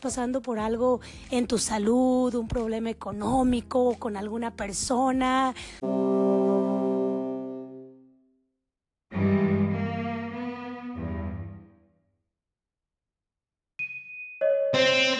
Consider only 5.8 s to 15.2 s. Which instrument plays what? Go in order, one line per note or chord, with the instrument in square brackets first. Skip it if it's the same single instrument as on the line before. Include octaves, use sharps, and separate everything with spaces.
[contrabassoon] C3 [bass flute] G3
[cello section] G2 E3 G3 G#3
A#3
B3
E2 G2
[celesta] D#7
C#5 D#5
[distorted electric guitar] C4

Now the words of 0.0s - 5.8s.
pasando por algo en tu salud, un problema económico, con alguna persona,